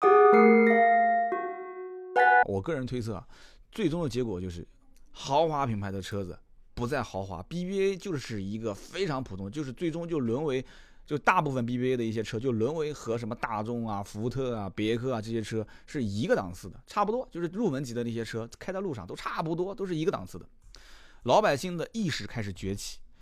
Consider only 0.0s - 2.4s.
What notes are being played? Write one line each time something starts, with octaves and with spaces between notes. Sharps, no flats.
G4 G#4 F#5 D6 D#6
A3 A#4 C7 C#7
F5 A#6
F#4
B4 F#5 G#5 F#6 A6 B6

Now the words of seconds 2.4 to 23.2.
我个人推测，最终的结果就是豪华品牌的车子 不再豪华，BBA 就是一个非常普通，就是最终就沦为。就大部分 BBA 的一些车就沦为和什么大众啊、福特啊、别克啊这些车是一个档次的，差不多就是入门级的那些车开在路上都差不多，都是一个档次的。老百姓的意识开始崛起，